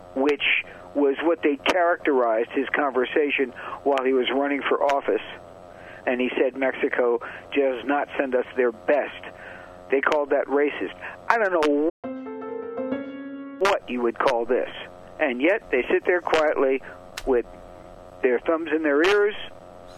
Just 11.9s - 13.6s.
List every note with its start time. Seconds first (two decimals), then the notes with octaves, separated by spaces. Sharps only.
12.04 C4 C5
12.26 A4
12.41 A4
12.48 A#4
12.62 A#4
12.77 C4 C5
12.92 C#4 C#5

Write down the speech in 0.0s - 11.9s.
which was what they characterized his conversation while he was running for office, and he said Mexico does not send us their best. They called that racist. I don't know